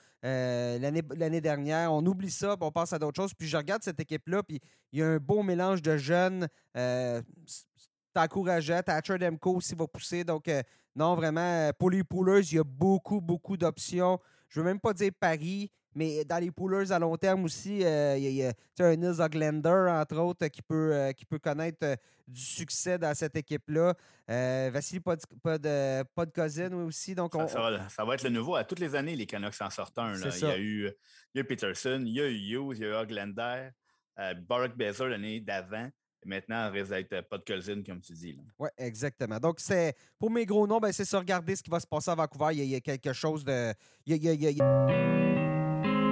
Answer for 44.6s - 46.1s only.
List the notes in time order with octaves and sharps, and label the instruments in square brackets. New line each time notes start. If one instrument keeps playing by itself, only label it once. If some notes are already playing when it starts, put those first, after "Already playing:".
Already playing: [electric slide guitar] C3 [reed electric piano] C#5
[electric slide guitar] E3 G3 B3
D#3
G#3 C4